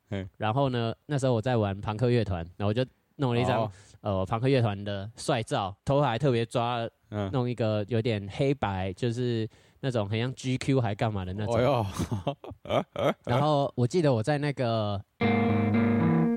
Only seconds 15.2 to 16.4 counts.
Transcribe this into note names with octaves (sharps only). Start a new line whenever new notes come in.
G#2 A#3
G#2
A#3
E3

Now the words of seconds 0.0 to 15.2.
嗯，然后呢，那时候我在玩朋克乐团，然后我就弄了一张、哦。呃朋克乐团的帅照，头发还特别抓，嗯，弄一个有点黑白，就是 那种很像 GQ 还干嘛的那种。哦哟， 然后我记得我在那个